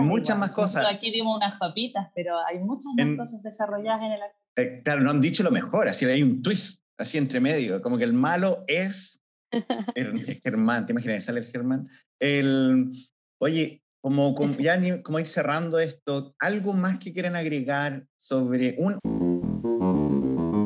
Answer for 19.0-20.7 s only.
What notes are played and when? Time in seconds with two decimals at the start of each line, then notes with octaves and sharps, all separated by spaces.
19.04 A1
19.20 F2
19.41 E1
19.64 A#2
19.80 F#2
19.93 D2
20.09 C#2
20.22 C2
20.37 E2
20.52 G#2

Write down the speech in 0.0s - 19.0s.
Hay muchas igual. más cosas. Aquí dimos unas papitas, pero hay muchas más en, cosas desarrolladas en el eh, Claro, no han dicho lo mejor, así hay un twist así entre medio, como que el malo es el, Germán, ¿te imaginas? Sale el Germán. El, oye, como, como, ya como ir cerrando esto, ¿algo más que quieren agregar sobre un,